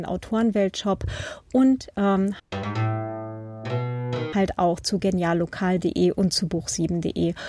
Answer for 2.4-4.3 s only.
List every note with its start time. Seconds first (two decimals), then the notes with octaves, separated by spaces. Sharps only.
2.52 G2
2.63 G#2
2.75 A2
3.65 C3
3.70 B2
4.13 E3
4.16 D#3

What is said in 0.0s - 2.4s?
Autorenweltshop und ähm,